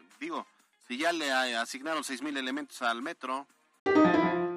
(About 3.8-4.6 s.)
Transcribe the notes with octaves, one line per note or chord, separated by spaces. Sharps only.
G4
D#4
F3
E4
F3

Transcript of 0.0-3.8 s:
digo, si ya le asignaron seis mil elementos al metro,